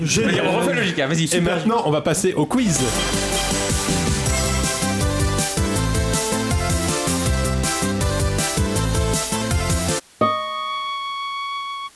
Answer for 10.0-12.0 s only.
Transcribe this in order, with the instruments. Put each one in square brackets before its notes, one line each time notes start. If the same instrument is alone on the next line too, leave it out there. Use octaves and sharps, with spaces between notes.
[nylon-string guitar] D#5 [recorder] C#6